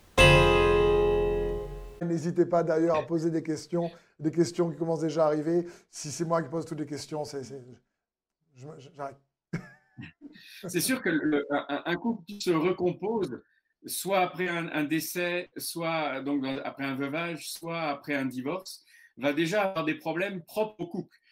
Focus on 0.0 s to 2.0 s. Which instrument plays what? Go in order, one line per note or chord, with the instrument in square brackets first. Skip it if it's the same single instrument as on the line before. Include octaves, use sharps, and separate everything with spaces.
[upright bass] F1 D3 [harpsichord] F2 A5 B5 [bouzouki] G#4 C5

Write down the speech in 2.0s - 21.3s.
Et n'hésitez pas d'ailleurs à poser des questions, des questions qui commencent déjà à arriver. Si c'est moi qui pose toutes les questions, c'est, j'arrête. c'est sûr que un, couple qui se recompose, soit après un, décès, soit donc après un veuvage, soit après un divorce, va déjà avoir des problèmes propres au couple.